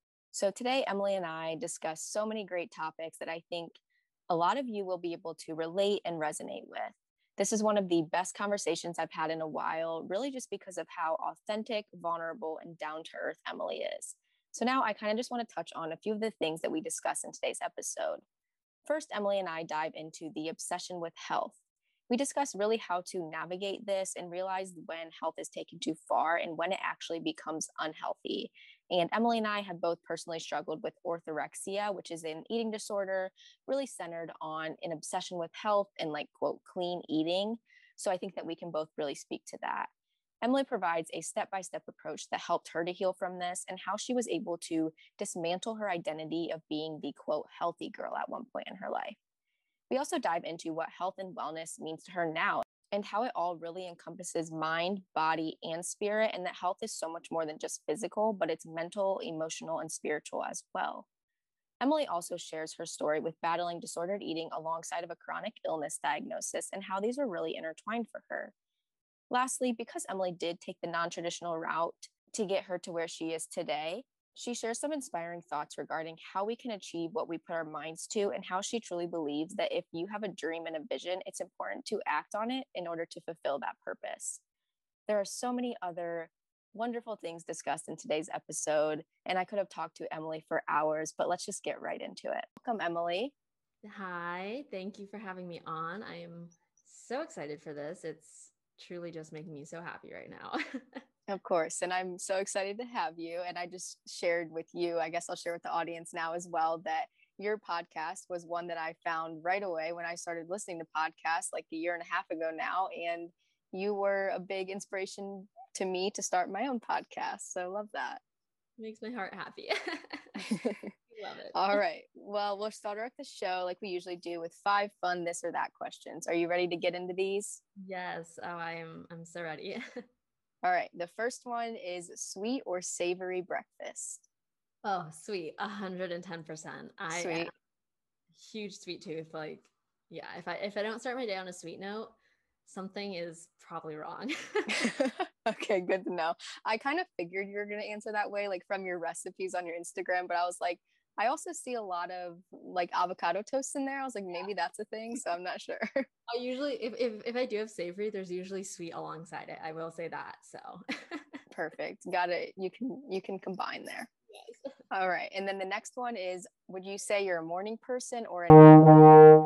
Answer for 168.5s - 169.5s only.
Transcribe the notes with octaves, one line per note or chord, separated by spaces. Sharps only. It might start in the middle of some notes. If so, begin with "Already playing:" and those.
Already playing: D#3
D#3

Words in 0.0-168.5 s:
So today, Emily and I discuss so many great topics that I think a lot of you will be able to relate and resonate with. This is one of the best conversations I've had in a while, really just because of how authentic, vulnerable, and down to earth Emily is. So now I kind of just want to touch on a few of the things that we discuss in today's episode. First, Emily and I dive into the obsession with health we discuss really how to navigate this and realize when health is taken too far and when it actually becomes unhealthy. And Emily and I have both personally struggled with orthorexia, which is an eating disorder really centered on an obsession with health and like quote clean eating. So I think that we can both really speak to that. Emily provides a step by step approach that helped her to heal from this and how she was able to dismantle her identity of being the quote healthy girl at one point in her life. We also dive into what health and wellness means to her now and how it all really encompasses mind, body, and spirit, and that health is so much more than just physical, but it's mental, emotional, and spiritual as well. Emily also shares her story with battling disordered eating alongside of a chronic illness diagnosis and how these are really intertwined for her. Lastly, because Emily did take the non traditional route to get her to where she is today, she shares some inspiring thoughts regarding how we can achieve what we put our minds to and how she truly believes that if you have a dream and a vision, it's important to act on it in order to fulfill that purpose. There are so many other wonderful things discussed in today's episode, and I could have talked to Emily for hours, but let's just get right into it. Welcome, Emily. Hi, thank you for having me on. I am so excited for this. It's truly just making me so happy right now. Of course. And I'm so excited to have you. And I just shared with you, I guess I'll share with the audience now as well, that your podcast was one that I found right away when I started listening to podcasts like a year and a half ago now. And you were a big inspiration to me to start my own podcast. So I love that. Makes my heart happy. love it. All right. Well, we'll start off the show like we usually do with five fun this or that questions. Are you ready to get into these? Yes. Oh, I am. I'm so ready. All right. The first one is sweet or savory breakfast. Oh, sweet. 110%. I sweet. huge sweet tooth. Like, yeah, if I if I don't start my day on a sweet note, something is probably wrong. okay, good to know. I kind of figured you were going to answer that way, like from your recipes on your Instagram, but I was like, I also see a lot of like avocado toast in there. I was like, maybe that's a thing. So I'm not sure. I usually, if, if, if I do have savory, there's usually sweet alongside it. I will say that. So perfect. Got it. You can, you can combine there. Yes. All right. And then the next one is, would you say you're a morning person or a